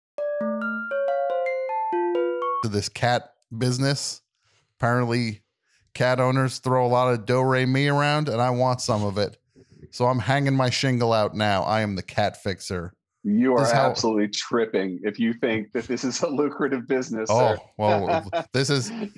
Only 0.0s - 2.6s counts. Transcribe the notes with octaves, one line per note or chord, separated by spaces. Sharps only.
D5
A3
F6
C#5
F5
C5
C7
A5
F4
B4
C#6